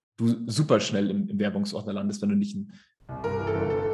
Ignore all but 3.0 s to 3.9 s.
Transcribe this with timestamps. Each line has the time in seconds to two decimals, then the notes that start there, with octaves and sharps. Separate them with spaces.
3.09 C2
3.24 G2 A#4
3.40 E3
3.47 A4
3.55 G1
3.70 A4